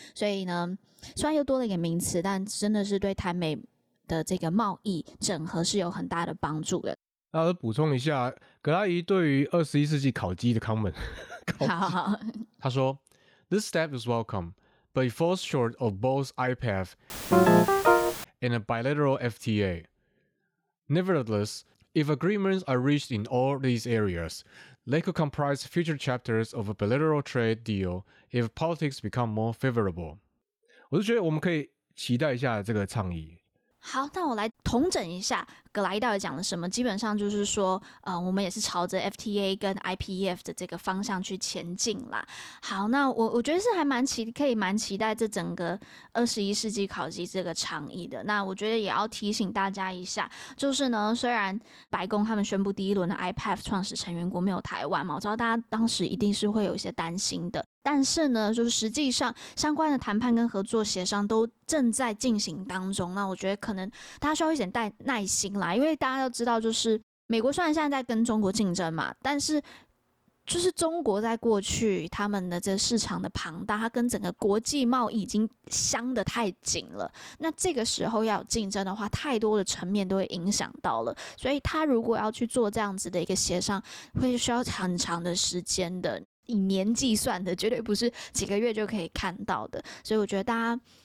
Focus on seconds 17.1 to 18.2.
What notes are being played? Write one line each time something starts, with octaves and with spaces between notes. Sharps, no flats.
G#2 F#3 F4
A#2 F3 G#3 E5 A5 G#6
G4
F4 A#4 D#5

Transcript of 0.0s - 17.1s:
所以呢，虽然又多了一个名词，但真的是对台美的这个贸易整合是有很大的帮助的。那我补充一下，葛拉仪对于二十一世纪烤鸡的 comment。好好，他说：“This step is welcome。” But it falls short of both IPEF